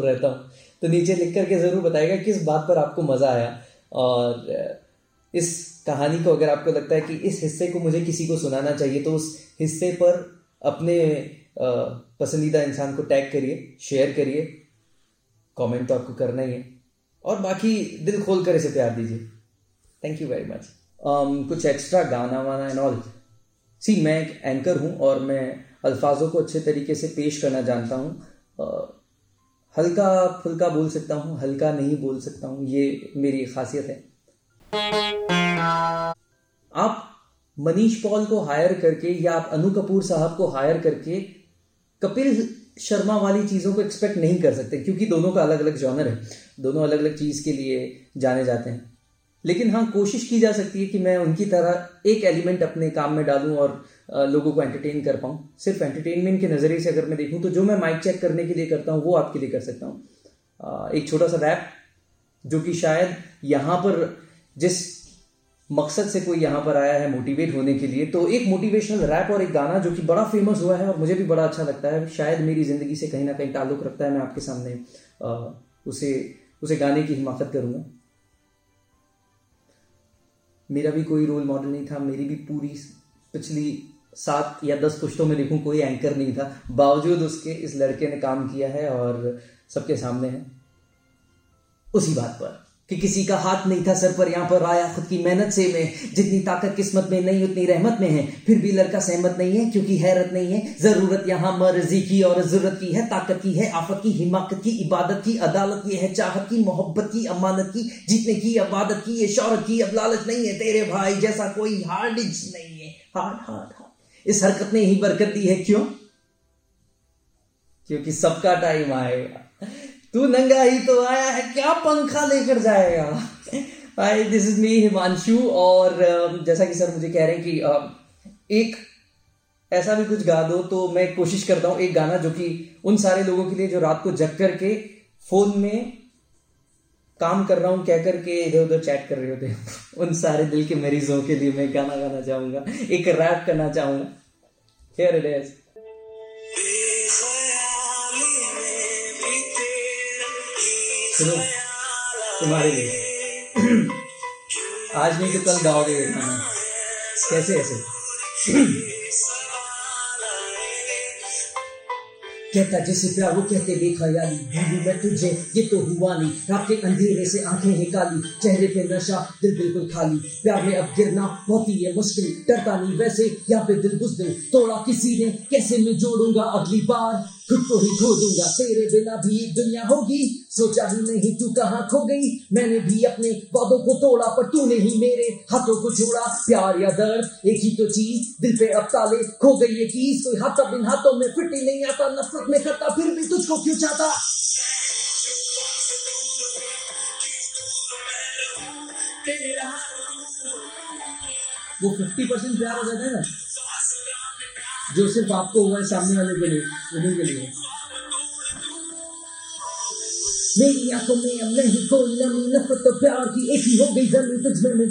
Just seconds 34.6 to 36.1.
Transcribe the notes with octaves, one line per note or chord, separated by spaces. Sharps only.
G#3
G#3
F3
E3